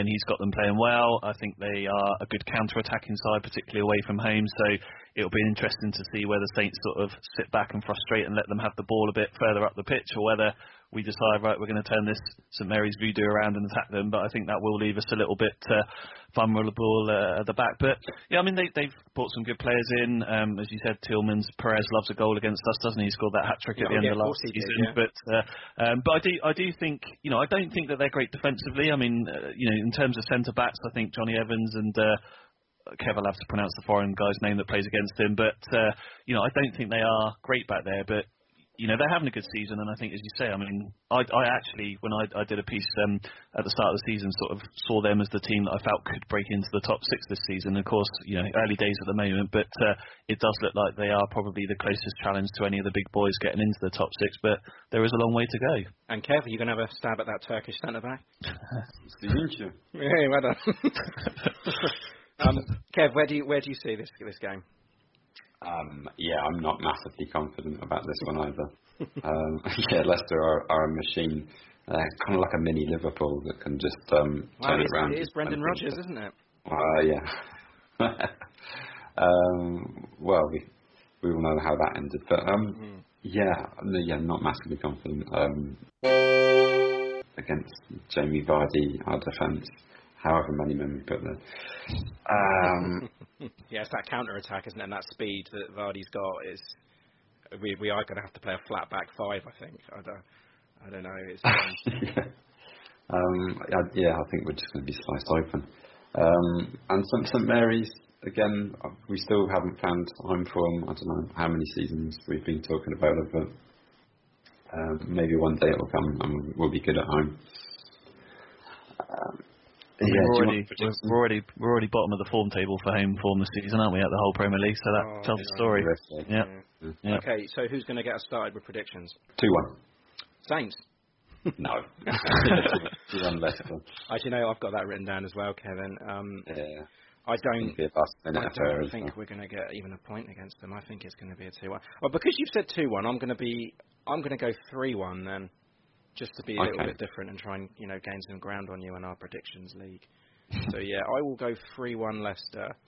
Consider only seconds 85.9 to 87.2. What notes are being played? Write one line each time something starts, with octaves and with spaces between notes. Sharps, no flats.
C3 G4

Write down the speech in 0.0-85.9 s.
And he's got them playing well. I think they are a good counter-attacking side, particularly away from home. So it'll be interesting to see whether Saints sort of sit back and frustrate and let them have the ball a bit further up the pitch, or whether we decide, right, we're going to turn this St Mary's voodoo around and attack them. But I think that will leave us a little bit uh, vulnerable uh, at the back. But yeah, I mean they, they've brought some good players in. Um, as you said, Tielemans Perez loves a goal against us, doesn't he? He scored that hat trick at the end yeah, of last did, season. yeah. But uh, um, but I do I do think you know I don't think that they're great defensively. I mean uh, you know in terms of centre backs, I think Jonny Evans and uh, Kev will have to pronounce the foreign guy's name that plays against him, but uh, you know I don't think they are great back there. But you know they're having a good season, and I think, as you say, I mean, I, I actually when I, I did a piece um, at the start of the season, sort of saw them as the team that I felt could break into the top six this season. Of course, you know, early days at the moment, but uh, it does look like they are probably the closest challenge to any of the big boys getting into the top six. But there is a long way to go. And Kev, are you going to have a stab at that Turkish centre back? Didn't Yeah, well done. Um, Kev, where do you where do you see this this game? Um, yeah, I'm not massively confident about this one either. um, yeah, Leicester are, are a machine, uh, kind of like a mini Liverpool that can just um, turn it it is, around. it is Brendan Rodgers, isn't it? Uh, yeah. um, well, we we all know how that ended, but um, yeah, no, yeah, not massively confident um,